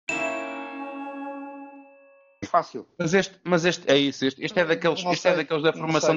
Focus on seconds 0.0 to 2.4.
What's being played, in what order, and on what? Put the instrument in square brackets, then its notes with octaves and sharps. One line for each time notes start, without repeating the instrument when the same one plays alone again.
[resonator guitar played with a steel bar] A#3 D#4 E4 [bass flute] C#4 [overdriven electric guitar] C#5 G5 [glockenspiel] E7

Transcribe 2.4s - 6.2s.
É fácil. Mas este, mas este é isso, este, este é daqueles, este é daqueles da formação